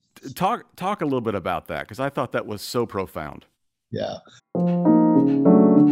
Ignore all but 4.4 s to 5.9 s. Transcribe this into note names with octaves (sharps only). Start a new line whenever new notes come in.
F3
A#3 D#4
C#3
F#3 A3 D4
D3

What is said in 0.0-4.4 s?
Talk talk a little bit about that because I thought that was so profound. Yeah.